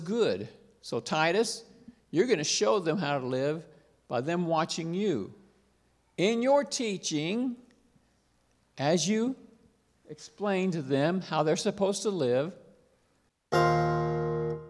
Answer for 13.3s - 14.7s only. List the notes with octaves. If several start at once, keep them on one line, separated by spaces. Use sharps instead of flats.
D#2 A#2 C5 F5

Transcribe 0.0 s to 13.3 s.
good. So, Titus, you're going to show them how to live by them watching you. In your teaching, as you explain to them how they're supposed to live,